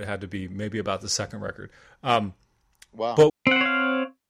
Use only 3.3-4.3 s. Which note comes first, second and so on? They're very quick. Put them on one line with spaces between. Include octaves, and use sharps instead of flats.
C4 F#5 C5 C#5 F5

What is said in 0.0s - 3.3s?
It had to be maybe about the second record. Um, Wow. but